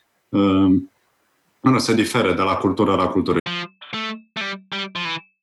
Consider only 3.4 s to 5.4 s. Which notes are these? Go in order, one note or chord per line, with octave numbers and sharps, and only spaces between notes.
F3
A3
A3
G3
G3
F3
E3